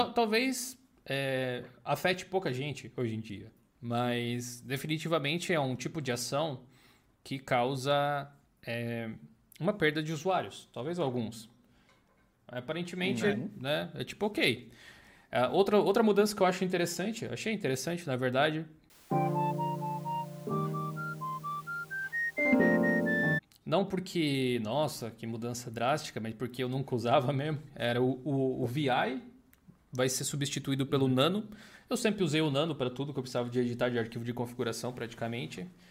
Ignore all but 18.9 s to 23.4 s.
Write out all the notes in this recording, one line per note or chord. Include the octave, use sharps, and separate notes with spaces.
D3 F3 G5
A5
A#5
A5
A#5
A3
D#3 G3 D6
D6
F6
C6
D6
F6
G6
A#6
D4 C7
C4
A#3
F3 A3 A#6
A#6
A6
D#3